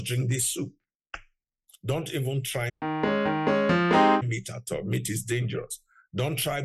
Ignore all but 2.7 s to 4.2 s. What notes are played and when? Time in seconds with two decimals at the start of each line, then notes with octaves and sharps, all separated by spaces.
2.82 D#3
3.03 G#3 C#4
3.25 D#3
3.47 G#3 C#4
3.69 F3
3.91 G#3 C4 D#4 G4